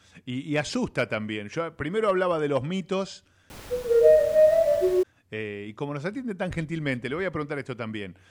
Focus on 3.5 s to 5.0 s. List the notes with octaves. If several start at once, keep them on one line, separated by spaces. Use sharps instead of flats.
B4
A#4
D#5
D5
D#5
E5
D5
F#4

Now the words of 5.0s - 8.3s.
Eh, y como nos atiende tan gentilmente, le voy a preguntar esto también.